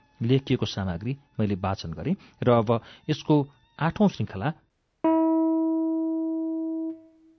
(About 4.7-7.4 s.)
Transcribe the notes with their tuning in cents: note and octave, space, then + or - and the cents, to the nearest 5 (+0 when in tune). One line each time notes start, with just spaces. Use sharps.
E4 -35